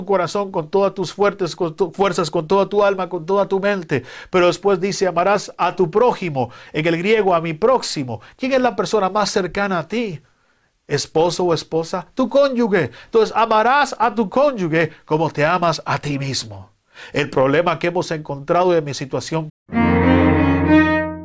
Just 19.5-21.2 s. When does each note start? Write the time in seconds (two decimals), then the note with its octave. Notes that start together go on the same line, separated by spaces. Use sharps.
19.72 F2 D#3 A#3
20.04 C4
20.35 C#4
20.67 D#4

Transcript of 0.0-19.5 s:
corazón, con todas tus fuertes, con fuerzas, con toda tu alma, con toda tu mente. Pero después dice, amarás a tu prójimo, en el griego a mi próximo. ¿Quién es la persona más cercana a ti? Esposo o esposa, tu cónyuge. Entonces, amarás a tu cónyuge como te amas a ti mismo. El problema que hemos encontrado en mi situación